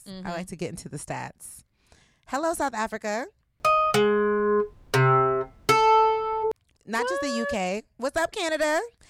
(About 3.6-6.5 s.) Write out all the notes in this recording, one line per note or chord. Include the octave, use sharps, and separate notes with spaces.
D#5
G#3
C3
A4